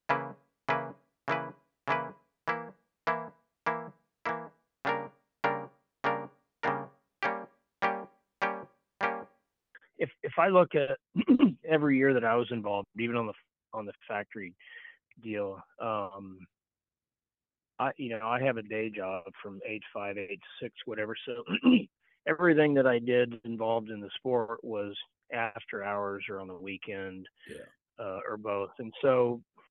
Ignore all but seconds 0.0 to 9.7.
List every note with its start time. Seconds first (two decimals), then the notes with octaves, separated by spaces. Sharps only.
0.09 C#3 E3 A#3 E4 B4
0.69 C#3 E3 A#3 E4 B4
1.28 C#3 E3 A#3 E4 B4
1.88 C#3 E3 A#3 E4 B4
2.48 E3 A#3 E4
3.07 E3 A#3 E4
3.66 E3 A#3 E4
4.26 E3 A#3 E4
4.85 C#3 G3 A#3 D4 A#4
5.44 C#3 G3 A#3 D4 A#4
6.04 C#3 G3 A#3 D4 A#4
6.63 C#3 G3 A#3 D4 A#4
7.23 G3 A#3 C#4 G4
7.82 G3 A#3 C#4 G4
8.42 G3 A#3 C#4 G4
9.01 G3 A#3 C#4 G4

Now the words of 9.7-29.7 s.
if if i look at every year that i was involved even on the on the factory deal um I, you know, I have a day job from age five, age six, whatever. So everything that I did involved in the sport was after hours or on the weekend, yeah. uh, or both. And so